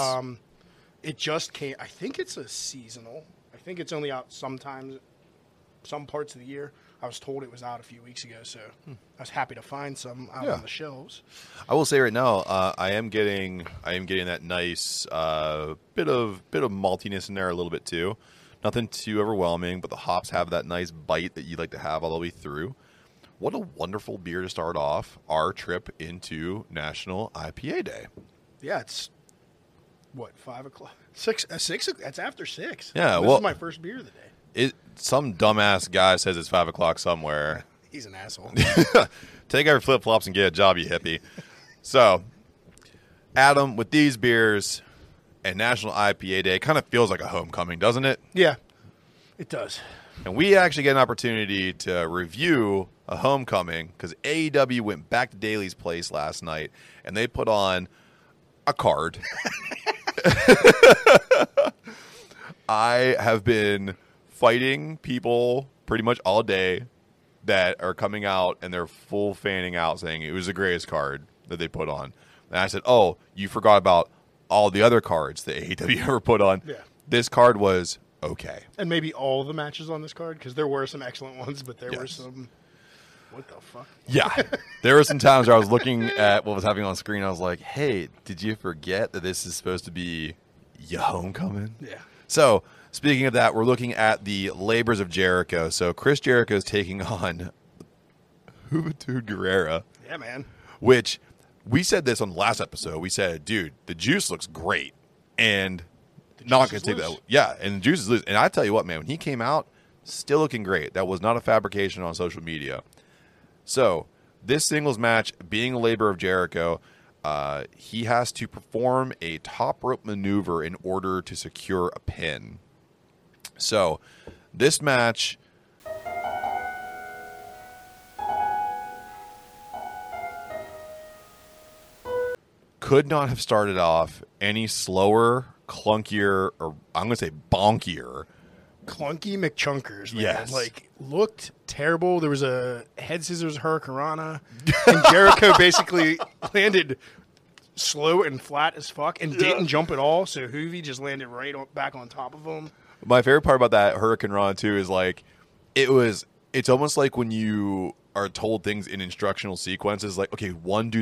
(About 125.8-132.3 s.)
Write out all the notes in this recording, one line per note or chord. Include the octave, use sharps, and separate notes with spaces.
D#5
F5
F#5
F#5
G#5
F#5
G#5
F#5
F5
D#5
B4